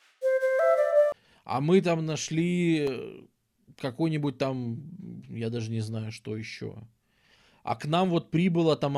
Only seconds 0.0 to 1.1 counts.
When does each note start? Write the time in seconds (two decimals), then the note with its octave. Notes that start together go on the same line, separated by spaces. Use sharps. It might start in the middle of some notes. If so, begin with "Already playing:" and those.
0.23 C5
0.41 C5
0.59 E5
0.77 D5
0.95 D5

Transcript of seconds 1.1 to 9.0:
А мы там нашли э, какой-нибудь там, я даже не знаю, что еще. А к нам вот прибыло там